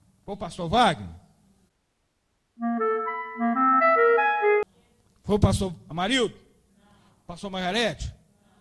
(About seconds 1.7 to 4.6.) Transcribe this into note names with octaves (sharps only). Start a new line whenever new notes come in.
A#3
A4
B5
A#3
C4
E5
A#4
G#5
G#4